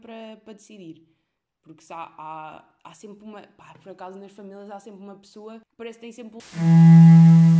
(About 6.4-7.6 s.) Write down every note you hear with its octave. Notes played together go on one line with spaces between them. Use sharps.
E3